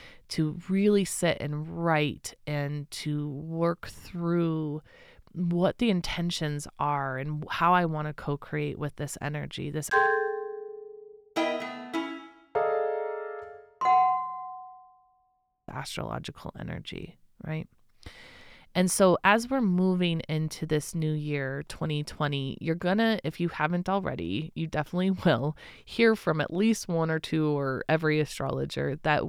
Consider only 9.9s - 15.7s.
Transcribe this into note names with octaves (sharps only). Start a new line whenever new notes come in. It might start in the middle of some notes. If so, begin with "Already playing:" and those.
G#4 A4 G5 C6 G6 G#6
B3 E4 A#4 D#5 E5 G5
A3 B3
C#4 E4
G#4 A4 D5 D#5 F5 A#5
F#5 C6